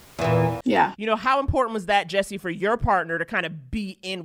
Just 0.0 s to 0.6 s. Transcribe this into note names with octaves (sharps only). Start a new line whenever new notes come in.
E2 A#2 E3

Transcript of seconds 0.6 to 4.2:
Yeah. You know, how important was that, Jesse, for your partner to kind of be in